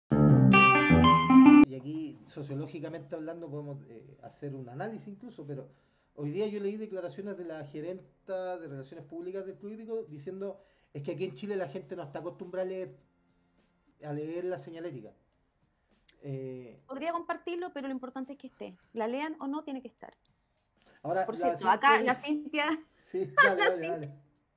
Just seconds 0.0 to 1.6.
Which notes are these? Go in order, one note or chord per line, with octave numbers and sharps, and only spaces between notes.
D2
C2
G4
D4
E2
C6
C4
D4